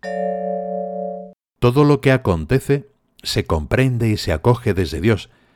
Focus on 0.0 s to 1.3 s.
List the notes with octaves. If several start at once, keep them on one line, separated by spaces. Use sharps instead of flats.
F#3 A4 C#5 D5 F5